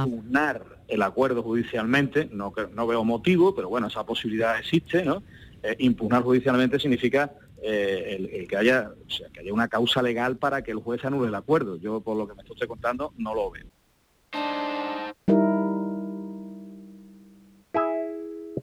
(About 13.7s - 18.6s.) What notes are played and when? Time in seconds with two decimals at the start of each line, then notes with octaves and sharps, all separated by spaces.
14.34 D4 D#4 C5 A5
15.28 G3 D#4 E4 A#4
17.74 E4 G#4 E5